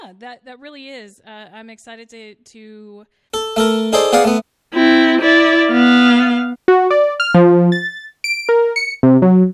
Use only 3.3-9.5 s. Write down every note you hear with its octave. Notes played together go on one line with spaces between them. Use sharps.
A4
A3 A4 A#4
D#4 G#4 A4 C5 D5
B3 G#4 D5 F5 F#5
A3 B3
C4 E4
E4 D5
B3 F5
F#4
D5
F6
F3
A6
D7
A#4
C#7
C3
F#3